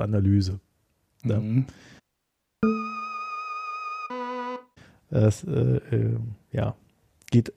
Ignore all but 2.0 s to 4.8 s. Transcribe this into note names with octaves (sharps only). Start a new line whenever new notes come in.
A3 D#6
B3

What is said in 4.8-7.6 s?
Das, äh, äh, ja, geht